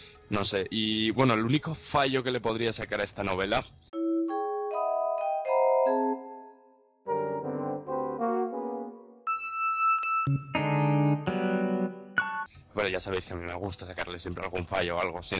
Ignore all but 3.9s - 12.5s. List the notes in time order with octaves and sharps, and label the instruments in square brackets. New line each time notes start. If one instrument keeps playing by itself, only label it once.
[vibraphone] E4 C#5
G#4 G5 C#6
D#5 E5 F#5 B5 D#6
D#5 G5
C5 D#5 E5 F#5 A#5 B5
C4 G#4 A5
[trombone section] F#2 D3 G3 C#4 A#4
G2 D3 D#3 B3 C4
D2 C4 F#4 G4 B4 C5
A#3 F#4
A#3 B3 C#4 G#4 B4
[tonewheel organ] E6
E6
C#3
[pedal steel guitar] D3 G#3 D4 D#4
F#3 G3 B3
A5 C#6 F#6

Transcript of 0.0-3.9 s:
no sé. Y bueno, el único fallo que le podría sacar a esta novela